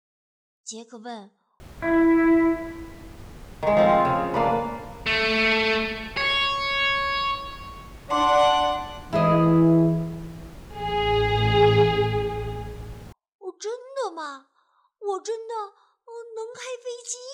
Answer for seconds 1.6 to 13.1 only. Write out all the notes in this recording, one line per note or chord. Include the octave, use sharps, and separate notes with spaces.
E4
D#3 G#3
F3 C4
F4
C#3
A#3 D4 B4
A3
C#5
D4 F#5 A5 C6 D6
E3 E4 G#4 D#5
A1 G#4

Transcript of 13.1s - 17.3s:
：“我，真的吗？我真的能开飞机